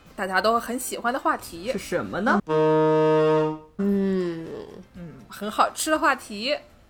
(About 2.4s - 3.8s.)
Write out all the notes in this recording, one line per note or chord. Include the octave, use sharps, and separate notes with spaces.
D#3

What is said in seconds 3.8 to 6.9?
嗯嗯，很好吃的话题。